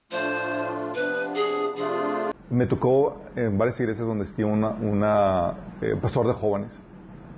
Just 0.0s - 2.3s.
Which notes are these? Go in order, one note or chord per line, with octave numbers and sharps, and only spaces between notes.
A2 F3 A3 D4 F4 C5
C3 F3 B3 D4 B4
G#4
C3 F3 A3 D4 F4 G#4